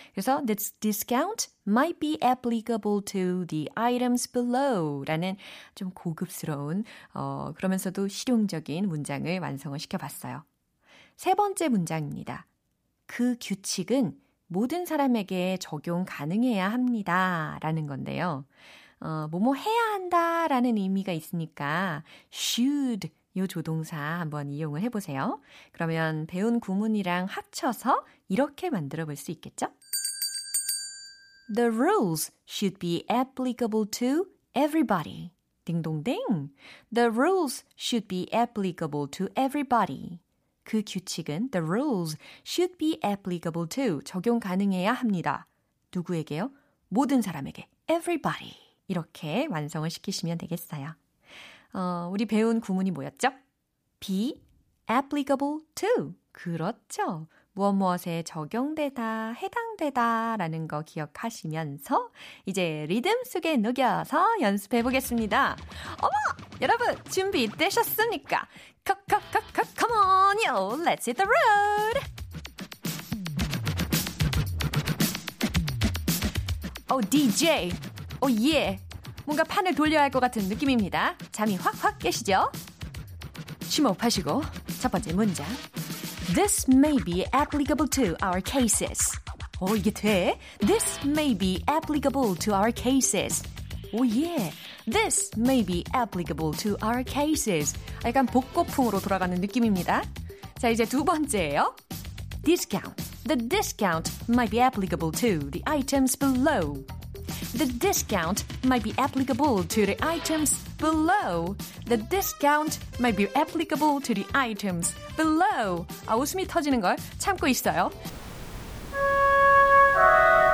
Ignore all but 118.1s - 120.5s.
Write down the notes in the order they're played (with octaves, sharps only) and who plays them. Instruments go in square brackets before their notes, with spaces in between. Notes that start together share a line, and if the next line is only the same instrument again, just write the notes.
[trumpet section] C#5
F#4 D#5 E5